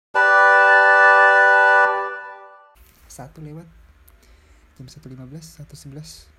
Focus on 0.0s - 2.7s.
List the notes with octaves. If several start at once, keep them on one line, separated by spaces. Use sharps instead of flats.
G4 B4 D5 A5